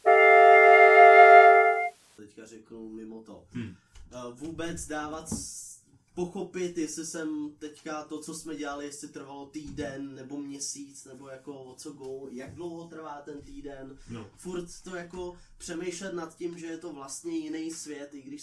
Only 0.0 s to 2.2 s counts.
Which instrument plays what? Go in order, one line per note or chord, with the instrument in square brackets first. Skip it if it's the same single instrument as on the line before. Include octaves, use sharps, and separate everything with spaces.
[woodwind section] G4 A4 D#5 F5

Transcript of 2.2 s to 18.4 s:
teďka řeknu mimo to. Hmm. Uh, vůbec dávat, pochopit, jestli jsem teďka to, co jsme dělali, jestli trvalo týden nebo měsíc, nebo jako o co go, jak dlouho trvá ten týden. no, Furt to jako přemýšlet nad tím, že je to vlastně jiný svět, i když